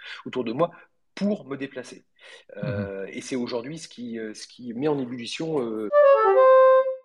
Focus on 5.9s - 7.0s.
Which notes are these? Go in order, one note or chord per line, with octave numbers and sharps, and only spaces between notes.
D5
C#5
A4
G4
C5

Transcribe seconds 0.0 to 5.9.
autour de moi pour me déplacer. Euh, mmh et c'est aujourd'hui ce qui, euh, ce qui met en ébullition